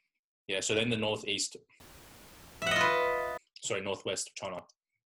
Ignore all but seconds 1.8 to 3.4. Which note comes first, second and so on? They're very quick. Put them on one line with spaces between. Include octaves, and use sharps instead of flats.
E5 F#5 D#5 F4 B4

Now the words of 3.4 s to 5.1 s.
sorry, northwest of China,